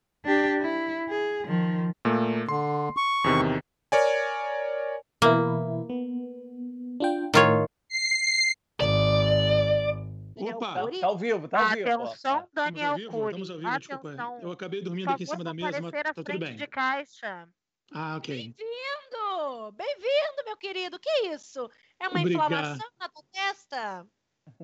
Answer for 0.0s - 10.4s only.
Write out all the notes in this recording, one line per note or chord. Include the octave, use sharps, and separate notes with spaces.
D4 G4
E4
G#4
D#3 F3
A#2 A3 A#3
D3 C6
C#6
E2 C3 D#3
A#4 C#5 D5 G#5
B2 E3 A#3 E4
B3
D4 F4 G5
A2 D#3 F4 C#5
C7
G#1 D5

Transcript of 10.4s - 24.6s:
Opa, Cury. tá ao vivo, tá ao vivo. Atenção, Daniel Cury. Estamos ao vivo, desculpa. Eu acabei dormindo aqui em cima da mesa, mas tá tudo bem. de caixa. Ah, ok. Bem-vindo! Bem-vindo, meu querido. Que isso? É uma Obrigado. inflamação na tua testa?